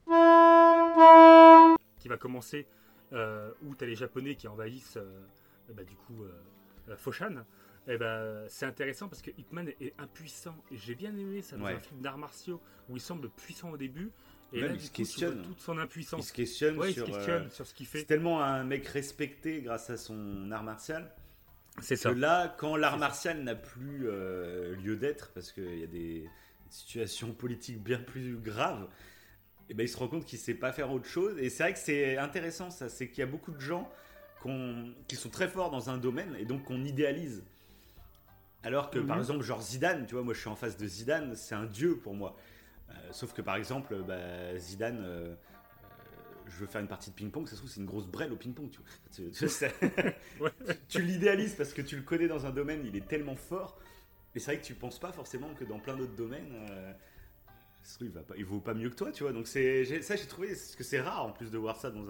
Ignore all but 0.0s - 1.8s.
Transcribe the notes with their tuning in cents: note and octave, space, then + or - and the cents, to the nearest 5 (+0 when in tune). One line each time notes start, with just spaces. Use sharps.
E4 +20
E4 -15